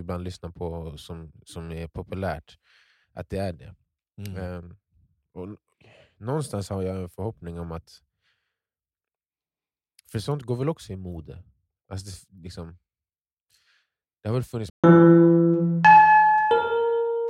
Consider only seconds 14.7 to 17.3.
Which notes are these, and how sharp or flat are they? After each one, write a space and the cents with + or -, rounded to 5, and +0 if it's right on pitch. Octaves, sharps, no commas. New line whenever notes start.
E3 +40
A5 -45
A#4 -5